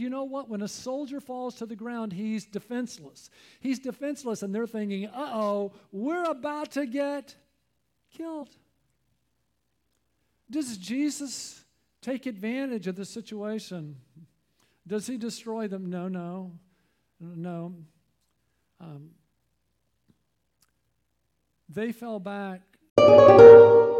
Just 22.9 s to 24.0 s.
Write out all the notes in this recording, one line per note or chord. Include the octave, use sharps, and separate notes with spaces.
D5
G#4
C#5
G4
A#4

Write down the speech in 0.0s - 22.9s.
you know what? When a soldier falls to the ground, he's defenseless. He's defenseless, and they're thinking, uh oh, we're about to get killed. Does Jesus take advantage of the situation? Does he destroy them? No, no, no. Um, they fell back